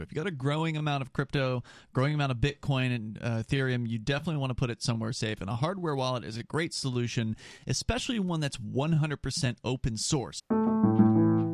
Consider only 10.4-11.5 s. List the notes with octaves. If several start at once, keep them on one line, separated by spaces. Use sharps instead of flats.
A3
A3
A2
A2
E3